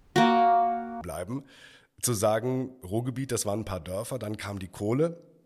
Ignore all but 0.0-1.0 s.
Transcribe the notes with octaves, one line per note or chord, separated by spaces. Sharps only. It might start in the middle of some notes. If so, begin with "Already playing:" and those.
A#3 F#4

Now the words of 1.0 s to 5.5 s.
bleiben, zu sagen, Ruhrgebiet, das waren ein paar Dörfer, dann kam die Kohle